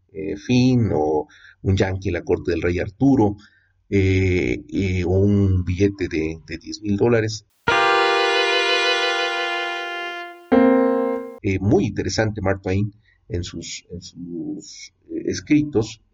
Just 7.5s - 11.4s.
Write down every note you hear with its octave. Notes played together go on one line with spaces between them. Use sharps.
F4 G4 A#4 B4
A#3 C4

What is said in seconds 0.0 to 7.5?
eh, Finn o un yankee en la corte del rey Arturo eh, o un billete de, de 10 mil dólares.